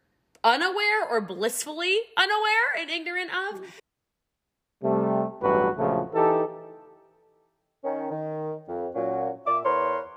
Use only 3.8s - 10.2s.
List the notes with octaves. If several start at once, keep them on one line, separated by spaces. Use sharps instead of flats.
C3 G3 A3
A1 E2 G2 F#3 F#4 B4
A#1 F2 C#3 F3 F#3 A3
E3 D#4 G4 A4
D#3 C#4
D#3
F2
A#2 F#3 C#4
A#2 E5 D6
E2 A#4 B4 C#5 C6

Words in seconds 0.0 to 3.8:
unaware or blissfully unaware and ignorant of.